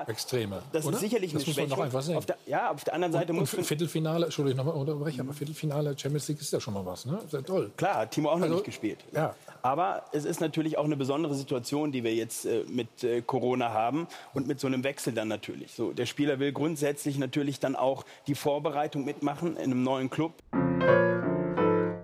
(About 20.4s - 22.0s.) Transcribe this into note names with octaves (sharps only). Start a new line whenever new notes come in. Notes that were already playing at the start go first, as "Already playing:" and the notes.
F2 C#3 F3
C5
A#2 F3 B4 C#5
F#2 D3 F3
G#2 F3 A4 B4